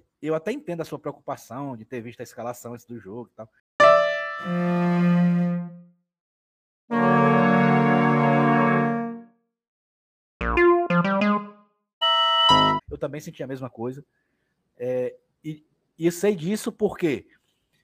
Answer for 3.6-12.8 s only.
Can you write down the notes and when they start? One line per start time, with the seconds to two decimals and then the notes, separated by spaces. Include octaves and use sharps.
3.80 D5 E5
4.42 F3
6.90 D3 F#3 A#3 C#5
10.41 A#1
10.57 F4
10.90 F3
11.04 G3
11.21 G#3
12.02 E5 A#5 F#7
12.49 G#1 B5